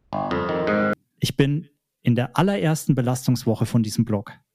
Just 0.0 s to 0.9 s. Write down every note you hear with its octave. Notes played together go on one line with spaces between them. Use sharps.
G1
F2
D#3
G#2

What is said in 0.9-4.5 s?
ich bin in der allerersten Belastungswoche von diesem Blog,